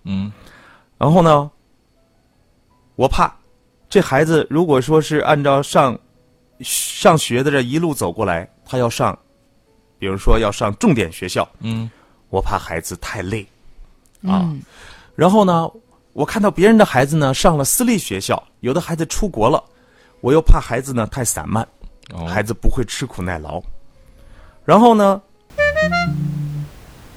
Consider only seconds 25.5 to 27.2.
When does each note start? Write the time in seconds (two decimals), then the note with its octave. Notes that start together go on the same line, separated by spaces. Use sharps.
25.58 D#2 D5
25.75 D#5
25.82 F3
25.91 F5
26.07 D3